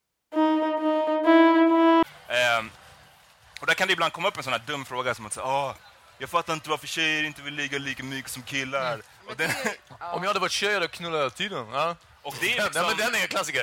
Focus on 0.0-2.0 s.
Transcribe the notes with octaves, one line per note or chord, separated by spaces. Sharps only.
D#4
D#4
E4
E4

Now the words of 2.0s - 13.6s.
Ehm, och där kan det ibland komma upp en sån här dum fråga som att säga, Åh, jag fattar inte varför tjejer inte vill ligga lika mycket som killar. Och, den, Om jag hade varit tjej hade jag knullat hela tiden. Ja. Och det är Ja, liksom, Nej, men den är en klassiker.